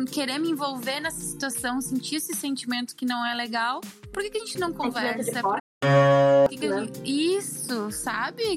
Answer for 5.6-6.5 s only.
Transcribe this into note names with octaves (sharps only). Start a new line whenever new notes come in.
C#3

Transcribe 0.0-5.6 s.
querer me envolver nessa situação, sentir esse sentimento que não é legal, por que, que a gente não conversa? Por